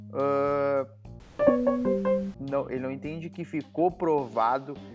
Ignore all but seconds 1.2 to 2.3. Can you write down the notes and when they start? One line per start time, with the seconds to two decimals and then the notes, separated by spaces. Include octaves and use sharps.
1.39 D5
1.47 B3 C#5
1.67 C#5
1.85 G3 C5
2.05 C5